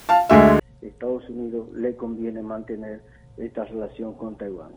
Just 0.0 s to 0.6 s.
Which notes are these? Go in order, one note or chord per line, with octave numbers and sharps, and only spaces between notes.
F5 A5
D2 D3 G#3 E5 G#5